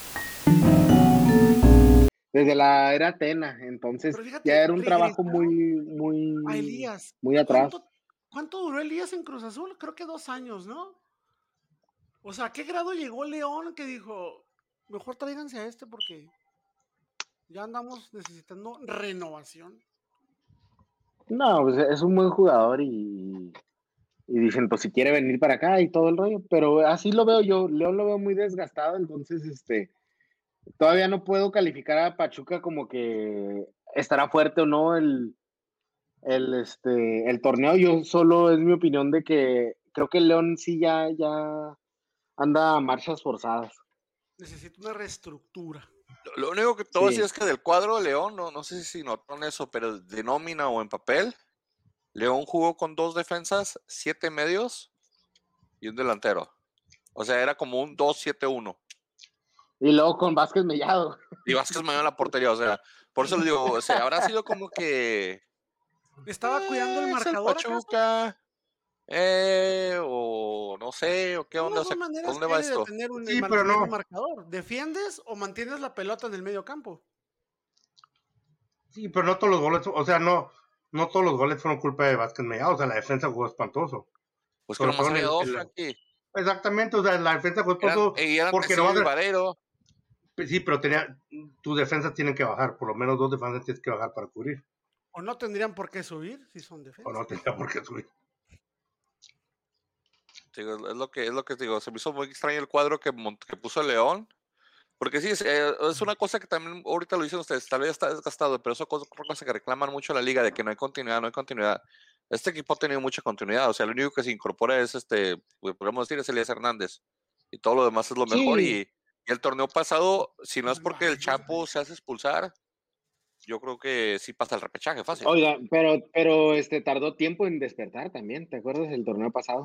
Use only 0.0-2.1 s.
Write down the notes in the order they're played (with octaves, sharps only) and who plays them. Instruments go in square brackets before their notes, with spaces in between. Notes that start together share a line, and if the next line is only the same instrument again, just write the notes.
[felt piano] A#6
[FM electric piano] D#3 F3 [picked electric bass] D4
[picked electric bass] A#1 G2 [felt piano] C4 D#4 E5
[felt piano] B1 C3 C#4 [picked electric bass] B3 [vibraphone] F#5
[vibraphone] A#3 A4
[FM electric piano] A#1 [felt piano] G2 C3 D4 [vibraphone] C4 G#4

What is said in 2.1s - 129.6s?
Desde la era Atena, entonces fíjate, ya era un trabajo muy, muy, A Elías. muy atrás. ¿Cuánto, cuánto duró Elías en Cruz Azul? Creo que dos años, ¿no? O sea, ¿a qué grado llegó León que dijo, mejor tráiganse a este porque ya andamos necesitando renovación? No, pues es un buen jugador y, y dicen, pues si quiere venir para acá y todo el rollo, pero así lo veo yo, León lo veo muy desgastado, entonces este todavía no puedo calificar a Pachuca como que estará fuerte o no el, el este el torneo, yo solo es mi opinión de que creo que el León sí ya, ya anda a marchas forzadas. Necesito una reestructura. Lo, lo único que te voy a Sí. decir es que del cuadro de León, no, no sé si notaron eso, pero de nómina o en papel, León jugó con dos defensas, siete medios y un delantero. O sea, era como un 2-7-1. Y luego con Vázquez Mellado. Y Vázquez me en la portería, o sea, por eso le digo, o sea, habrá sido como que. ¿Estaba cuidando el eh, es marcador? acaso? Pachuca, eh, o no sé, o qué ¿Cómo onda, o sea, ¿dónde va de esto? tener un, Sí, mar- pero no. marcador? ¿Defiendes o mantienes la pelota en el medio campo? Sí, pero no todos los goles, o sea, no, no todos los goles fueron culpa de Vázquez Mellado, o sea, la defensa jugó espantoso. Pues que Sobre nomás había dos, Frankie. Exactamente, o sea, la defensa fue Eran, todo. y eran porque no vas y a- Vareiro. Sí, pero tenía, tus defensas tienen que bajar, por lo menos dos defensas tienes que bajar para cubrir. O no tendrían por qué subir si son O defensas. no tenía por qué subir. Digo, es lo que es lo que digo, se me hizo muy extraño el cuadro que, que puso León. Porque sí, es, eh, es una cosa que también ahorita lo dicen ustedes, tal vez está desgastado, pero eso es otra cosa que reclaman mucho la liga, de que no hay continuidad, no hay continuidad. Este equipo ha tenido mucha continuidad, o sea, lo único que se incorpora es este, pues, podemos decir, es Elías Hernández. Y todo lo demás es lo Sí. mejor. Y, y el torneo pasado, si no es porque el Chapo se hace expulsar, yo creo que sí pasa el repechaje fácil. Oiga, pero, pero este tardó tiempo en despertar también, ¿te acuerdas del torneo pasado?